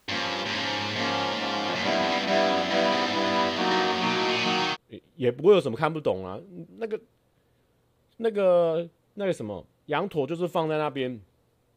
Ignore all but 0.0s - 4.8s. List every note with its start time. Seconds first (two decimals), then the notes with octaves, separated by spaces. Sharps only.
0.09 G2 F3 A#3 C#4 F4
0.45 G2
0.53 G#2 F3 A#3 C#4 F4
0.96 G#2 F3 A#3 C#4 F4
1.40 F3 A#3 C#4 F4
1.69 F2
1.75 F#2
1.83 G2 G3 B3 E4
1.98 F2
2.12 G2
2.27 G2 G3 B3 E4
2.49 F#2
2.70 G2 G3 B3 E4
2.92 G#2
3.14 G2 G3 B3 E4
3.57 F#2 F#3 A#3 D#4 F#4
3.71 G2
3.84 F#2
4.00 B2 F#3 A#3 D#4 F#4
4.16 A2
4.29 A#2
4.44 D#3 F#3 A#3 D#4 F#4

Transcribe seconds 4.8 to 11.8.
也不会有什么看不懂啊。那个、那个、那个什么羊驼，就是放在那边，